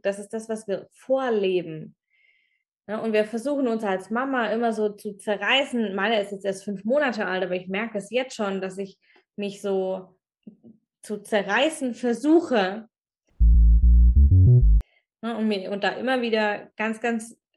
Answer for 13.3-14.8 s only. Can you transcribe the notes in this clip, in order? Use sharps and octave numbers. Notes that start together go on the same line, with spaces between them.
A1
A1
A#1
C#2
F#2
B2
G#1